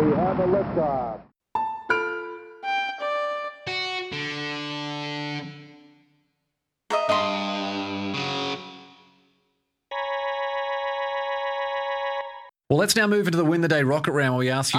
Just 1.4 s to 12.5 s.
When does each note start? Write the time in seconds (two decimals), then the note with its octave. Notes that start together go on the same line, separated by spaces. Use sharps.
1.55 A5
1.89 F4 A4 B5 F6 D7
2.65 G5
3.01 D5
3.68 F#4
4.12 D3
6.90 D#5 E5 A#5
7.09 G2 D#5 C6
8.14 C#3 F#3
9.91 C#5 G#5 A#5 B5